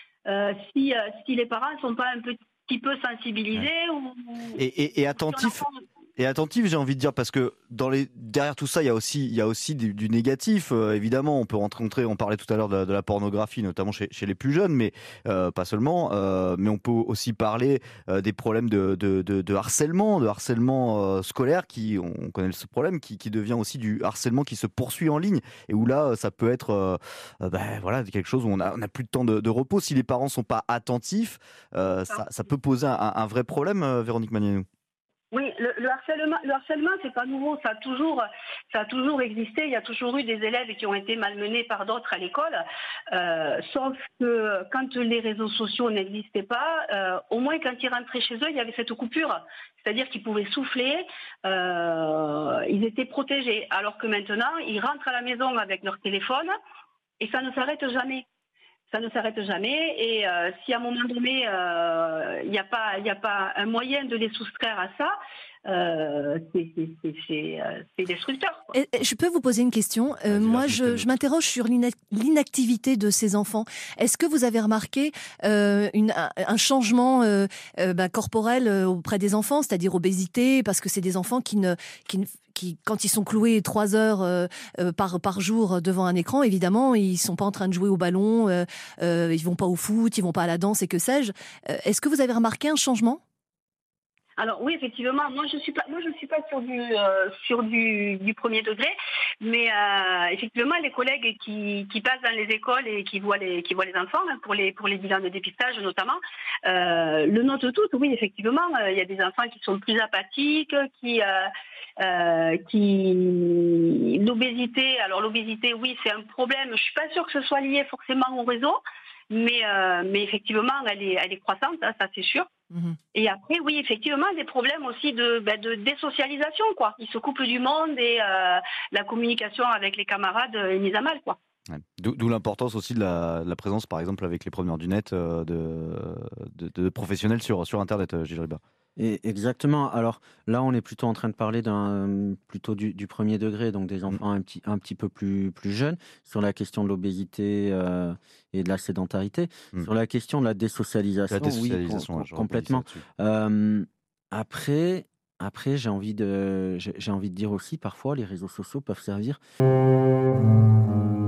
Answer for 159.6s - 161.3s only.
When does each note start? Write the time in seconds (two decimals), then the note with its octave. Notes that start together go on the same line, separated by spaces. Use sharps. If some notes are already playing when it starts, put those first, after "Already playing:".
Already playing: C3
160.36 A2
160.87 G#2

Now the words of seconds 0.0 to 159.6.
Euh, si, si les parents ne sont pas un petit peu sensibilisés ou, et, et, et attentifs et attentif, j'ai envie de dire, parce que dans les derrière tout ça, il y a aussi il y a aussi du, négatif. Euh, évidemment, on peut rencontrer, on parlait tout à l'heure de, la pornographie, notamment chez, chez les plus jeunes, mais euh, pas seulement. Euh, mais on peut aussi parler des problèmes de, de, de, harcèlement, de harcèlement scolaire, qui on connaît ce problème, qui, qui devient aussi du harcèlement qui se poursuit en ligne et où là, ça peut être ben, voilà quelque chose où on a on a plus de temps de, repos. Si les parents sont pas attentifs, ça, ça peut poser un, un vrai problème, Véronique Magnanou. Oui, le, harcèlement, le harcèlement, c'est pas nouveau. Ça a toujours, ça a toujours existé. Il y a toujours eu des élèves qui ont été malmenés par d'autres à l'école. Euh, sauf que quand les réseaux sociaux n'existaient pas, euh, au moins quand ils rentraient chez eux, il y avait cette coupure. C'est-à-dire qu'ils pouvaient souffler, euh, ils étaient protégés. Alors que maintenant, ils rentrent à la maison avec leur téléphone et ça ne s'arrête jamais ça ne s'arrête jamais. Et euh, si à un moment donné, euh, il n'y a a pas un moyen de les soustraire à ça, euh, c'est destructeur. Et, je peux vous poser une question. moi, je, je m'interroge sur l'inactivité de ces enfants. Est-ce que vous avez remarqué une, un changement bah, corporel auprès des enfants, c'est-à-dire obésité, parce que c'est des enfants qui ne, qui ne qui, quand ils sont cloués trois heures euh, euh, par par jour devant un écran, évidemment, ils sont pas en train de jouer au ballon, euh, euh, ils vont pas au foot, ils vont pas à la danse et que sais-je. Est-ce que vous avez remarqué un changement? Alors oui, effectivement, moi je suis pas, moi je suis pas sur du sur du, du, premier degré, mais effectivement les collègues qui, qui passent dans les écoles et qui voient les qui voient les enfants hein, pour les pour les bilans de dépistage notamment le notent toutes. Oui, effectivement, il y a des enfants qui sont plus apathiques, qui euh, qui l'obésité. Alors l'obésité, oui, c'est un problème. Je suis pas sûre que ce soit lié forcément au réseau, mais euh, mais effectivement, elle est elle est croissante, hein, ça c'est sûr. Mhm. Et après, oui, effectivement, des problèmes aussi de, ben, de désocialisation, quoi. Ils se coupent du monde et euh, la communication avec les camarades est mise à mal, quoi. D'où l'importance aussi de la, la, présence, par exemple, avec les promeneurs du net, de, de, de, professionnels sur, sur Internet, Gilles Ribas. Et exactement. Alors là, on est plutôt en train de parler d'un plutôt du, du, premier degré, donc des mm. enfants un petit un petit peu plus plus jeunes, sur la question de l'obésité euh, et de la sédentarité, mm. sur la question de la désocialisation, oui, complètement. Euh, après, après, j'ai envie de, j'ai envie de dire aussi, parfois, les réseaux sociaux peuvent servir,